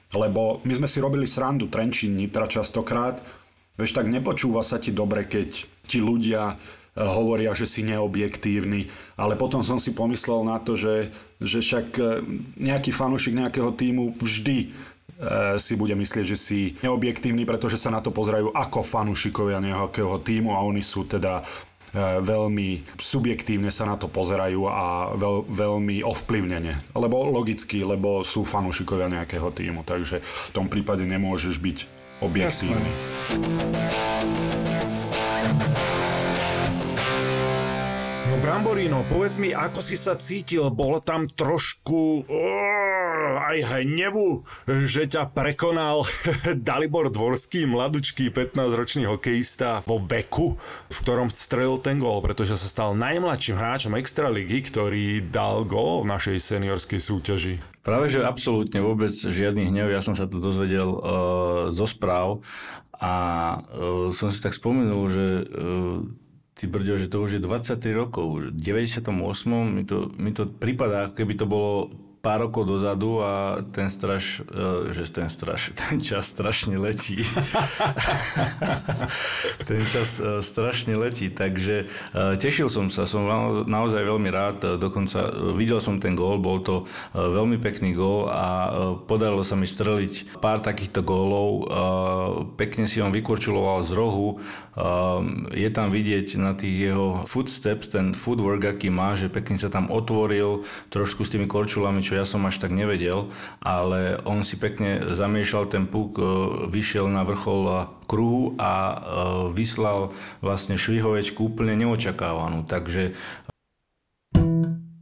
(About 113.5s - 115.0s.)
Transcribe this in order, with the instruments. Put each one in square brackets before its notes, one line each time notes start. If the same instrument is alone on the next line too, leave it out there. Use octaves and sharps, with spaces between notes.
[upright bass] E3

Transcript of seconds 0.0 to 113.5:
Lebo my sme si robili srandu Trenčín Nitra častokrát, vieš, tak nepočúva sa ti dobre, keď ti ľudia hovoria, že si neobjektívny, ale potom som si pomyslel na to, že, že však e, nejaký fanúšik nejakého týmu vždy e, si bude myslieť, že si neobjektívny, pretože sa na to pozerajú ako fanúšikovia nejakého týmu a oni sú teda e, veľmi subjektívne sa na to pozerajú a veľ, veľmi ovplyvnene. Lebo logicky, lebo sú fanúšikovia nejakého týmu, takže v tom prípade nemôžeš byť objektívny. Jasné. No Bramborino, povedz mi, ako si sa cítil? Bolo tam trošku oh, aj hnevu, že ťa prekonal Dalibor Dvorský, mladučký 15-ročný hokejista vo veku, v ktorom strelil ten gól, pretože sa stal najmladším hráčom Extraligy, ktorý dal gól v našej seniorskej súťaži. Práve, že absolútne vôbec žiadny hnev, ja som sa tu dozvedel uh, zo správ a uh, som si tak spomenul, že uh, Ty brďo, že to už je 23 rokov. V 98. mi to, mi to prípada, ako keby to bolo pár rokov dozadu a ten straš, e, že ten straš, ten čas strašne letí. ten čas e, strašne letí, takže e, tešil som sa, som naozaj veľmi rád, dokonca videl som ten gól, bol to veľmi pekný gól a podarilo sa mi streliť pár takýchto gólov, pekne si on vykurčuloval z rohu, je tam vidieť na tých jeho footsteps, ten footwork, aký má, že pekne sa tam otvoril, trošku s tými korčulami, čo ja som až tak nevedel, ale on si pekne zamiešal ten puk, e, vyšiel na vrchol kruhu a e, vyslal vlastne švihovečku úplne neočakávanú. Takže e,